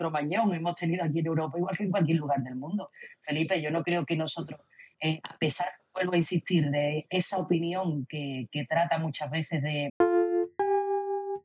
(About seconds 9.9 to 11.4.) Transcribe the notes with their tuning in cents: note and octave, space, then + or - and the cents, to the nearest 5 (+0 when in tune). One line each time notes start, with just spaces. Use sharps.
F4 +0 A4 -15
G4 +0 G#5 -35